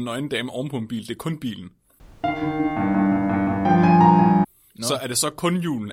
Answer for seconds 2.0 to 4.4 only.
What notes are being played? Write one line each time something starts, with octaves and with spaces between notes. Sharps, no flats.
D#3 F5
D#3
D#3
G2
G2
G2
G2
G2
F3 G5
F3 G#5
G2 A#5
G2 G#5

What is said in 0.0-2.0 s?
en nøgen dame oven på en bil. Det er kun bilen.